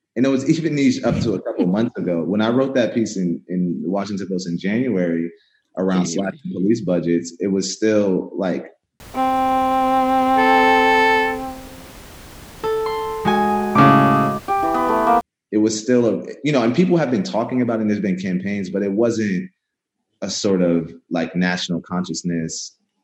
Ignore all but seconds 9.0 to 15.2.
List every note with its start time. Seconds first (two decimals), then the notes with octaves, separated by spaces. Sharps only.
9.16 C4
10.38 A4
12.64 A4
12.86 C6
13.25 G#3 F#4 G#5
13.75 A2 C#3 G#3 D6
14.48 G4
14.63 E3
14.74 B3
14.89 A3
15.07 A#3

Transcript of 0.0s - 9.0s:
And it was even niche up to a couple months ago. When i wrote that piece in in washington post in january around slashing police budgets it was still like